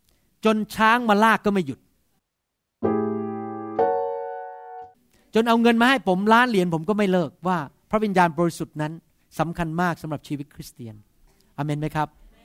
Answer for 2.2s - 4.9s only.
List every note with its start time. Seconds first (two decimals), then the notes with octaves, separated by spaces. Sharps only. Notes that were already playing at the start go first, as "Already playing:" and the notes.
2.82 A2 E4 G4 G#4
3.79 A#4 C#5 F#5 A5